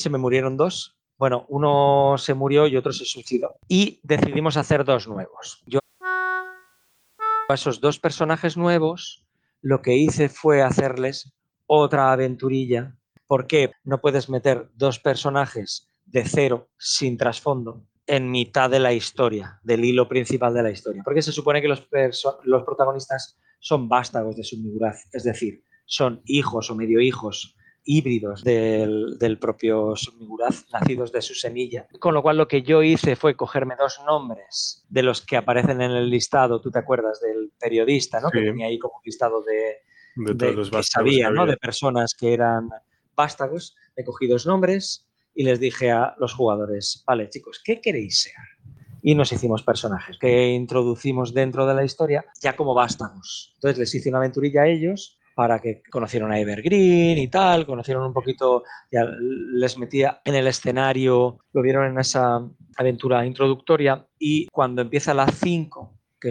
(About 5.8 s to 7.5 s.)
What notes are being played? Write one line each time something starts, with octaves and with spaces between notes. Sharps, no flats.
F#4
A4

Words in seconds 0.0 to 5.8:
se me murieron dos, bueno, uno se murió y otro se suicidó. Y decidimos hacer dos nuevos. Yo